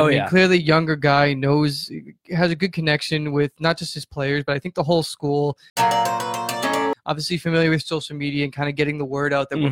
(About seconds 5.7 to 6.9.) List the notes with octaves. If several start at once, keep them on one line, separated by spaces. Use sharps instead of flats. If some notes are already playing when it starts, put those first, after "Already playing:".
A#2 F#3 A#3 D5
D5
C5
B4
C5
D5
A2 F#3 A3 C#4 D#5
D5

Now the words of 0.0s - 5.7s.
Oh, I mean, yeah. clearly, younger guy knows has a good connection with not just his players, but I think the whole school.